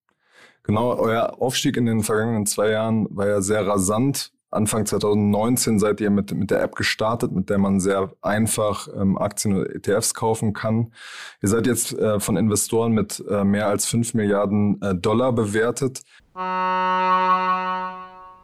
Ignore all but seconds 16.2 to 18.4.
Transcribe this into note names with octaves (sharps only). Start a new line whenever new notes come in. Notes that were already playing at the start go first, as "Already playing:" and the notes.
F#3